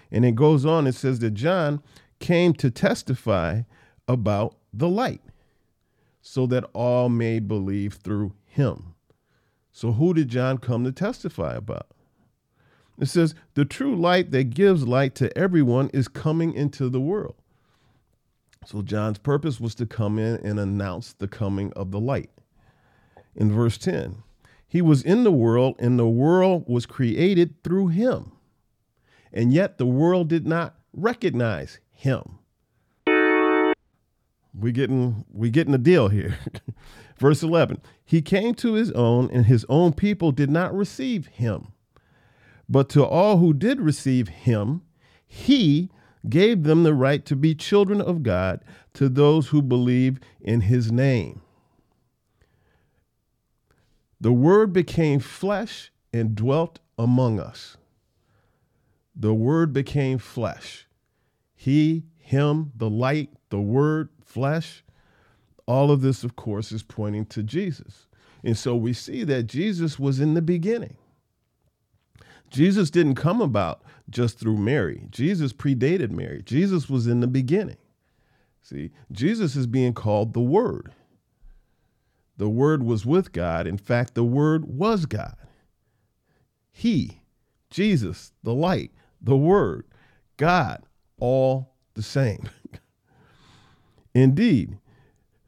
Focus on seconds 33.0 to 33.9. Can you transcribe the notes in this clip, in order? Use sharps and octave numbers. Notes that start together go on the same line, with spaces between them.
D#4 F#4 A4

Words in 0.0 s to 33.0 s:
And it goes on, it says that John came to testify about the light so that all may believe through him. So, who did John come to testify about? It says, the true light that gives light to everyone is coming into the world. So, John's purpose was to come in and announce the coming of the light. In verse 10, he was in the world, and the world was created through him. And yet the world did not recognize him.